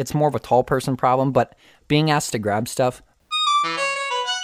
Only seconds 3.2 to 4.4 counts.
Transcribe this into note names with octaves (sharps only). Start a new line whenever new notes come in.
D#6
D6
E3
C#5
C#5
B4
F#5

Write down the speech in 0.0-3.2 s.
It's more of a tall person problem, but being asked to grab stuff,